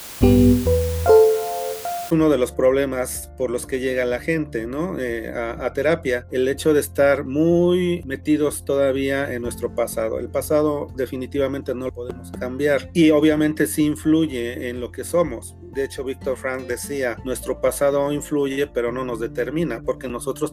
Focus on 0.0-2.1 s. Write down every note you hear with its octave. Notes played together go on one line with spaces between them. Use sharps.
A1 G2 B3 G4
E2 B4
A4 C5 F5
F5